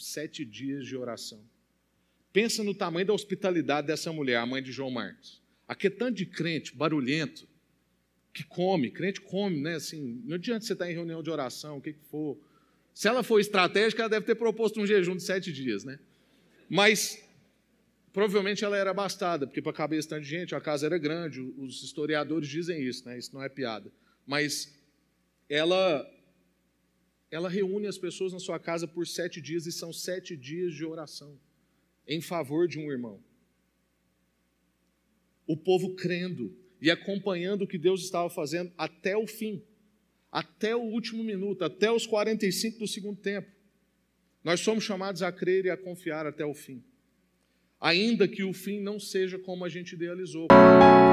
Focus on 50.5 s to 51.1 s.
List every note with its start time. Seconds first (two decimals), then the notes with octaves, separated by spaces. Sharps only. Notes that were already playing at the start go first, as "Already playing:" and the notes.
Already playing: B2 F#3 A3 C#4 B5
50.81 G#5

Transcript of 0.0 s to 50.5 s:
sete dias de oração. Pensa no tamanho da hospitalidade dessa mulher, a mãe de João Marcos. Aqui é tanto de crente, barulhento, que come, crente come, né? Assim, não adianta você estar em reunião de oração, o que, que for. Se ela for estratégica, ela deve ter proposto um jejum de sete dias, né? Mas provavelmente ela era bastada, porque para caber esse gente, a casa era grande, os historiadores dizem isso, né? Isso não é piada. Mas ela ela reúne as pessoas na sua casa por sete dias e são sete dias de oração em favor de um irmão. O povo crendo e acompanhando o que Deus estava fazendo até o fim, até o último minuto, até os 45 do segundo tempo. Nós somos chamados a crer e a confiar até o fim. Ainda que o fim não seja como a gente idealizou,